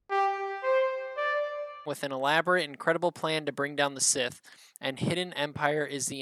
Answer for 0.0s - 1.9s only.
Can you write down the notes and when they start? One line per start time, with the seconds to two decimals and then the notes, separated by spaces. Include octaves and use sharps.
0.10 G4
0.63 C5
1.17 D5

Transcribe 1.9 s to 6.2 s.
with an elaborate, incredible plan to bring down the Sith, and Hidden Empire is the